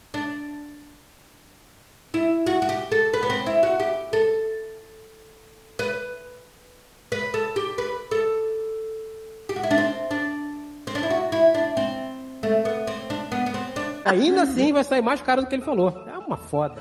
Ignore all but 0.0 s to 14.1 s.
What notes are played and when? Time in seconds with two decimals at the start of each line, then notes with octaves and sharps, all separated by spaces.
0.14 D4
2.14 E4
2.46 F#4
2.62 F#4
2.69 G4
2.92 A4
3.14 B4
3.23 B3
3.30 C4
3.46 E4
3.63 F#4
3.80 G4
4.13 A4
5.79 B4
7.12 B4
7.34 A4
7.56 G4
7.78 B4
8.11 A4
9.49 G4
9.56 F#4
9.63 E4
9.71 D4
9.78 C4
10.11 D4
10.87 C4
10.95 D4
11.03 E4
11.10 F#4
11.32 E4
11.55 D4
11.77 C4
12.43 A3
12.65 B3
12.87 C4
13.10 D4
13.32 B3
13.46 B3
13.54 C4
13.76 D4